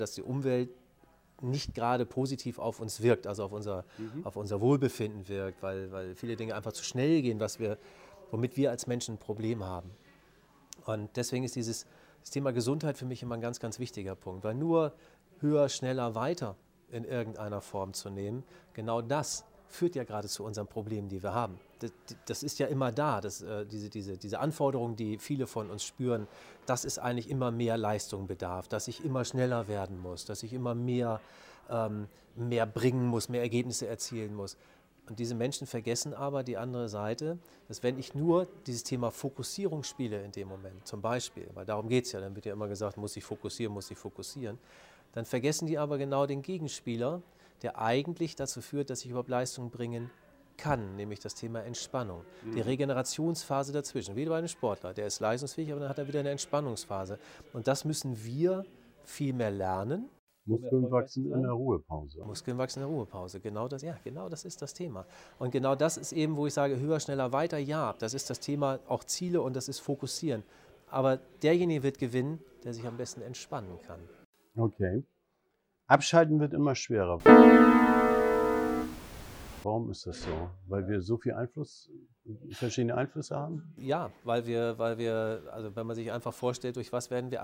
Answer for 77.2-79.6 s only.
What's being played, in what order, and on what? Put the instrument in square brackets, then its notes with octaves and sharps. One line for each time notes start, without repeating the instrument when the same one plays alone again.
[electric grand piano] A#3 B3 D#4 A4